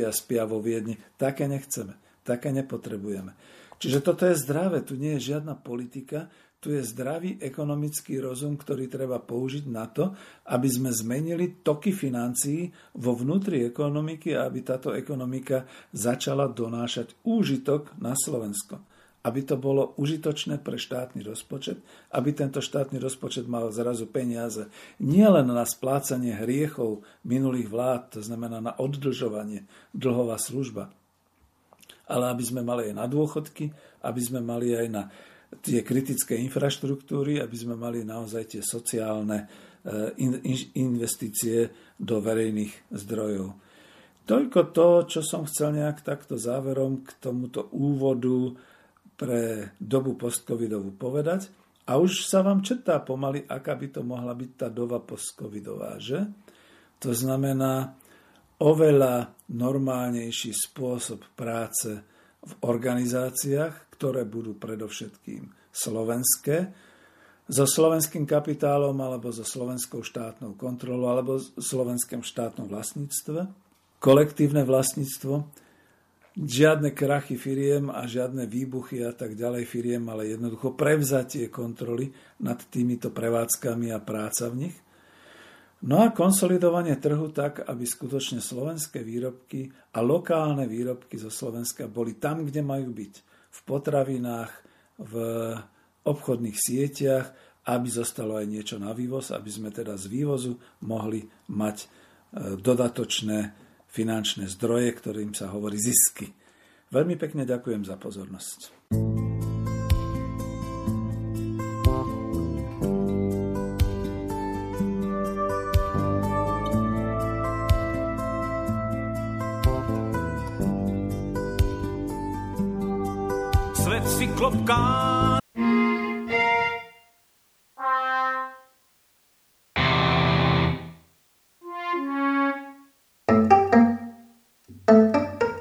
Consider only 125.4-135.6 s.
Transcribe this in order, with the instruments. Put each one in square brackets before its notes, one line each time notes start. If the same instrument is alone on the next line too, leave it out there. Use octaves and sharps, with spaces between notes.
[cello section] A#3 F4 G#4
A#4 F5
[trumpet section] C4
[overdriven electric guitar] E2 C3
[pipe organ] F4
C#4
[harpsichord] A2
G4
A#3
A3
D4
A#4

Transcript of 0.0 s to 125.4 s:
a spia vo Viedni. Také nechceme, také nepotrebujeme. Čiže toto je zdravé, tu nie je žiadna politika, tu je zdravý ekonomický rozum, ktorý treba použiť na to, aby sme zmenili toky financií vo vnútri ekonomiky a aby táto ekonomika začala donášať úžitok na Slovensko. Aby to bolo užitočné pre štátny rozpočet, aby tento štátny rozpočet mal zrazu peniaze nielen na splácanie hriechov minulých vlád, to znamená na oddlžovanie, dlhová služba, ale aby sme mali aj na dôchodky, aby sme mali aj na tie kritické infraštruktúry, aby sme mali naozaj tie sociálne eh, investície do verejných zdrojov. Toľko to, čo som chcel nejak takto záverom k tomuto úvodu pre dobu postcovidovú povedať. A už sa vám četá pomaly, aká by to mohla byť tá doba postcovidová, že? To znamená oveľa normálnejší spôsob práce v organizáciách, ktoré budú predovšetkým slovenské, so slovenským kapitálom alebo so slovenskou štátnou kontrolou alebo slovenským štátnom vlastníctve, kolektívne vlastníctvo, žiadne krachy firiem a žiadne výbuchy a tak ďalej firiem, ale jednoducho prevzatie kontroly nad týmito prevádzkami a práca v nich– No a konsolidovanie trhu tak, aby skutočne slovenské výrobky a lokálne výrobky zo Slovenska boli tam, kde majú byť. V potravinách, v obchodných sieťach, aby zostalo aj niečo na vývoz, aby sme teda z vývozu mohli mať e, dodatočné finančné zdroje, ktorým sa hovorí zisky. Veľmi pekne ďakujem za pozornosť. Klopká